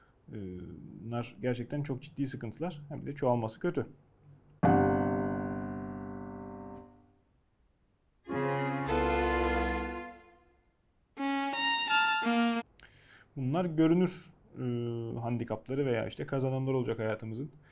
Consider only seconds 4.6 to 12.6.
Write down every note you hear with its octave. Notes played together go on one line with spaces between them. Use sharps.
G1 C3 G4 F#5
C#3 C4 C#4 F4 G#4
C2 B3 F4 A4
C#4
A#5
A5 F6
A#3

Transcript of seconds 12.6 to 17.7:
Bunlar görünür e, handikapları veya işte kazanımlar olacak hayatımızın